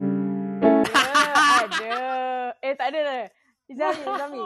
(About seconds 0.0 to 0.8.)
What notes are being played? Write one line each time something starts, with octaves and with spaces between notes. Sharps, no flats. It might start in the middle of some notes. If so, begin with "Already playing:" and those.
Already playing: C#3 G3 D4 A4
A3 C#4 E4 A4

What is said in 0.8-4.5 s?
ada, ada. Eh tak ada dah. Izami, Izami.